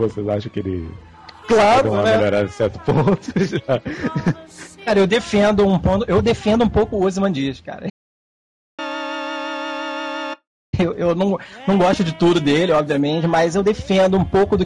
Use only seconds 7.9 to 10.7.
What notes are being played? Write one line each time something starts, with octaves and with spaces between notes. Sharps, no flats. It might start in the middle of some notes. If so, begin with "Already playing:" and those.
C#4 D#4 A5 F6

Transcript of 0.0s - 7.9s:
Vocês acham que ele Claro, né? melhorada em certo ponto? Cara, eu defendo um ponto, eu defendo um pouco o Ozymandias, cara.